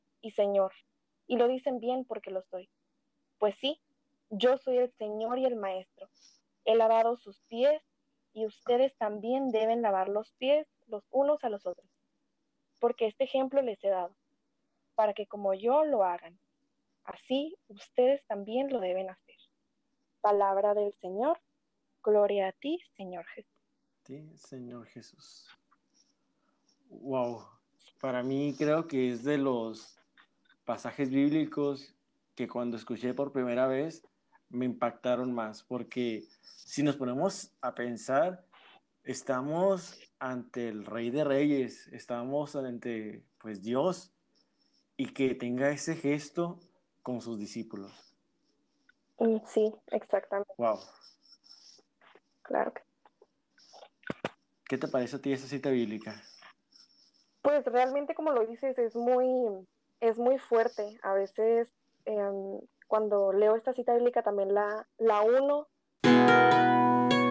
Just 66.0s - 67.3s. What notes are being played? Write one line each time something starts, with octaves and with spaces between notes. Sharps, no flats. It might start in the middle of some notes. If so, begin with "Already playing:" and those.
B2 G#3 B3 E4 G#4
A#4
B4
C#5